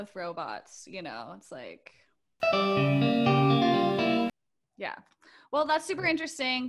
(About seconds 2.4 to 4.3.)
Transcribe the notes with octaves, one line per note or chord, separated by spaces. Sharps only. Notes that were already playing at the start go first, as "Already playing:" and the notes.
E5
G3 D5
C#3
A#3
C#3 G4
A#3
F4
G3
A#3 E4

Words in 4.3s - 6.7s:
yeah. Well that's super interesting.